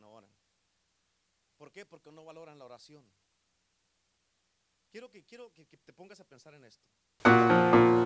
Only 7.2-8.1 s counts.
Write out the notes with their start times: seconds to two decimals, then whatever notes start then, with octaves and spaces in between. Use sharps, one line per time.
7.25 A#2 F#4 F#5
7.50 F3
7.73 A#2